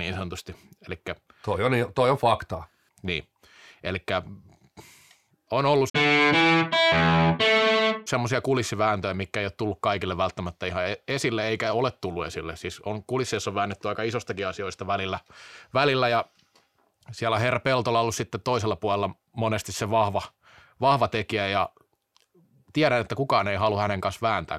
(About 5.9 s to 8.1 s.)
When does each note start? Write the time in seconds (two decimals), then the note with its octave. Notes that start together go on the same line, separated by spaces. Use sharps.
5.95 D3
6.33 E3
6.73 E4
6.92 E2
7.40 A3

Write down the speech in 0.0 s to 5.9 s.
niin sanotusti. Elikkä, toi, on, toi on faktaa. Niin, eli on ollut